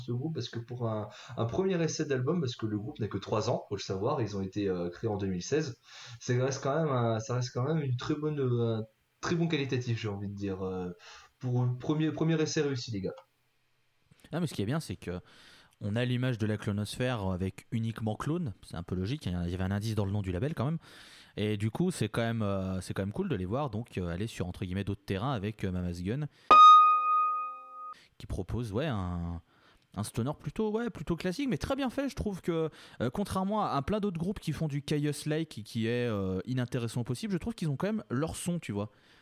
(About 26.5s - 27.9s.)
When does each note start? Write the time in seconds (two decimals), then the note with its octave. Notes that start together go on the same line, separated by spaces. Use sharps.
26.51 D#6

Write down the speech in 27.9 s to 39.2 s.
qui propose ouais un un stoner plutôt plutôt classique mais très bien fait je trouve que contrairement à, plein d'autres groupes qui font du chaos like qui, qui est inintéressant possible je trouve qu'ils ont quand même leur son tu vois